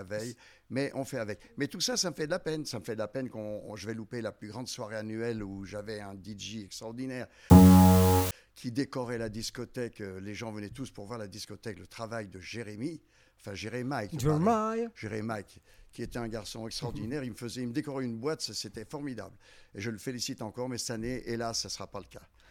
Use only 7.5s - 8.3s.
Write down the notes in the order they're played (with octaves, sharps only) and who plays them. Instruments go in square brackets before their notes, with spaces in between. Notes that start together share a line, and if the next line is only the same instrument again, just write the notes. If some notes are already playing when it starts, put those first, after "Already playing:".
[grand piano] F#2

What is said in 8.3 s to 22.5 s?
qui décorait la discothèque. Les gens venaient tous pour voir la discothèque, le travail de Jérémy, enfin Jérémy, Jérémy, qui était un garçon extraordinaire. Il me faisait, il me décorait une boîte, c'était formidable. Et je le félicite encore, mais cette année, hélas, ça ne sera pas le cas.